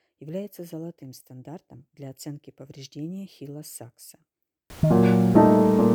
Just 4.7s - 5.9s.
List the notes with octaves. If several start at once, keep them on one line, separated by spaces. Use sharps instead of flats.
D#3
A#2 F#3
G3 A3 D#4 A4
A#2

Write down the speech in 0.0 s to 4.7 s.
является золотым стандартом для оценки повреждения хила сакса.